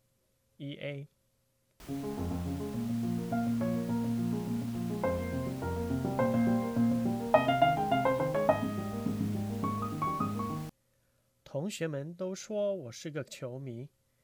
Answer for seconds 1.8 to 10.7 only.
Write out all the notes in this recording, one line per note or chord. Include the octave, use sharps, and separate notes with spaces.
C#3
G#3
F2
F2
C#3
G#3
A#2
A#2
F3
A#3
A#2 F5
A#2
F3 C#5
A#3
A#2 A#4
A#2
F3
G#3
A#2
A#2
F3
G#3
F2 C5
A#3
C3
G3
F2 A#4
A#3
C3
G3
A#2 C5
A#2
G3
A#3
A#2
A#2
G3
A#3
C3 D#5
C3 F5
D#3 F5
G#3 G5
C3 F5
C3 C5
D#3 C5
G#3 C#5
G#2 D#5
G#2
G3
A#3
G#2
G#2
G3
A#3
G#2 C#6
A#3 D#6
D#3
G3 C#6
G#2 D#6
A#3 C#6
D#3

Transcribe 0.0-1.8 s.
一 A，